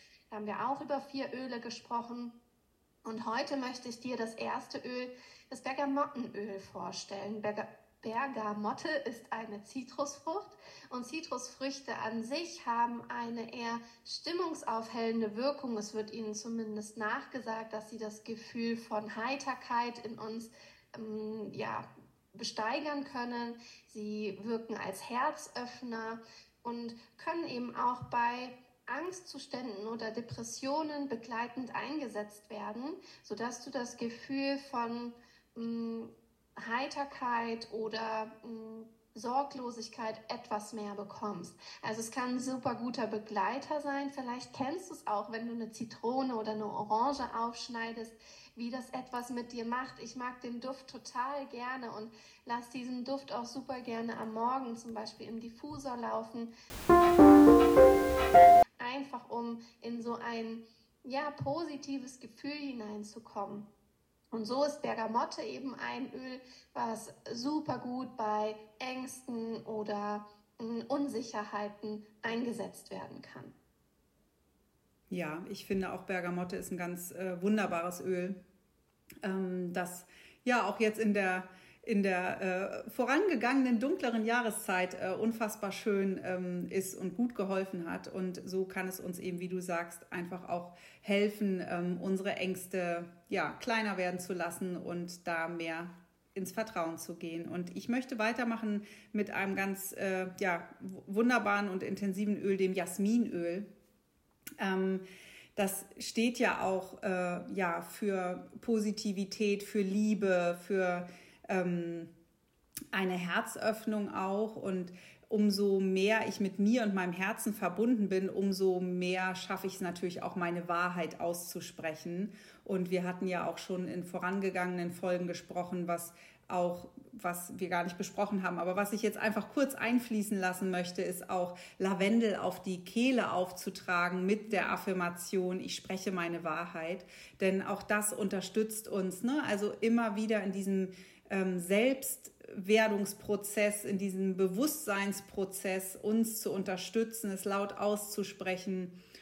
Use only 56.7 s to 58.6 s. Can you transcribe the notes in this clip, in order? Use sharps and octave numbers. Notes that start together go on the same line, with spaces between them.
F4
D4 G4
F4 A#4
G4 C5
C5 F5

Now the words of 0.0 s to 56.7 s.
Da haben wir auch über vier Öle gesprochen. Und heute möchte ich dir das erste Öl, das Bergamottenöl vorstellen. Berga Bergamotte ist eine Zitrusfrucht und Zitrusfrüchte an sich haben eine eher stimmungsaufhellende Wirkung. Es wird ihnen zumindest nachgesagt, dass sie das Gefühl von Heiterkeit in uns ähm, ja, besteigern können. Sie wirken als Herzöffner und können eben auch bei Angstzuständen oder Depressionen begleitend eingesetzt werden, sodass du das Gefühl von ähm, Heiterkeit oder mh, hm, Sorglosigkeit etwas mehr bekommst. Also es kann ein super guter Begleiter sein. Vielleicht kennst du es auch, wenn du eine Zitrone oder eine Orange aufschneidest, wie das etwas mit dir macht. Ich mag den Duft total gerne und lass diesen Duft auch super gerne am Morgen zum Beispiel im Diffusor laufen,